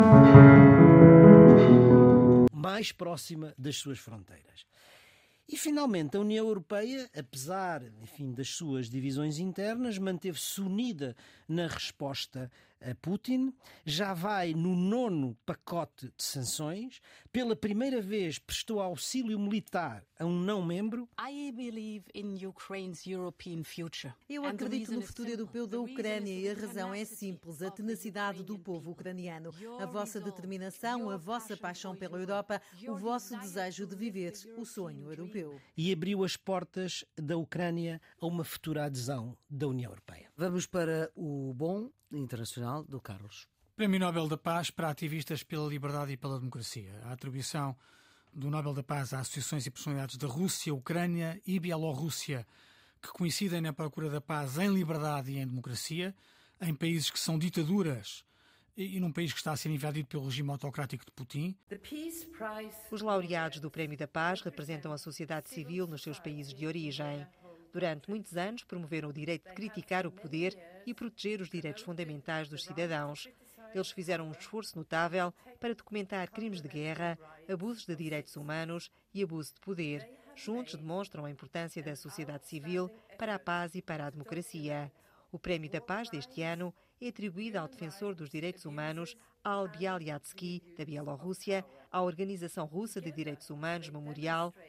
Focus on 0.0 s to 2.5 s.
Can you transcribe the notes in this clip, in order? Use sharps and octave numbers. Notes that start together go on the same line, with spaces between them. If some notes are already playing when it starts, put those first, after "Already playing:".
Already playing: A3
C#3
C#3
C#3
E3
E3
G#3
B2
B2
B3
B2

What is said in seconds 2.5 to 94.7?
mais próxima das suas fronteiras. E finalmente a União Europeia, apesar enfim, das suas divisões internas, manteve-se unida na resposta a Putin, já vai no nono pacote de sanções, pela primeira vez prestou auxílio militar a um não-membro. Eu acredito no futuro europeu da Ucrânia e a razão é simples: a tenacidade do povo ucraniano, a vossa determinação, a vossa paixão pela Europa, o vosso desejo de viver o sonho europeu. E abriu as portas da Ucrânia a uma futura adesão da União Europeia. Vamos para o bom internacional do Carlos. Prémio Nobel da Paz para ativistas pela liberdade e pela democracia. A atribuição do Nobel da Paz a associações e personalidades da Rússia, Ucrânia e Bielorrússia que coincidem na procura da paz em liberdade e em democracia, em países que são ditaduras e num país que está a ser invadido pelo regime autocrático de Putin. Os laureados do Prémio da Paz representam a sociedade civil nos seus países de origem. Durante muitos anos, promoveram o direito de criticar o poder e proteger os direitos fundamentais dos cidadãos. Eles fizeram um esforço notável para documentar crimes de guerra, abusos de direitos humanos e abuso de poder. Juntos demonstram a importância da sociedade civil para a paz e para a democracia. O Prémio da Paz deste ano é atribuído ao defensor dos direitos humanos Al Bialyatsky, da Bielorrússia, à Organização Russa de Direitos Humanos Memorial